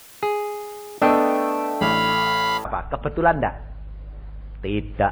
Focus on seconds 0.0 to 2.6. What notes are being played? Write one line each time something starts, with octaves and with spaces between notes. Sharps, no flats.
G#4
A3 B3 D4 D#5 E5 G5
A1 F5 B5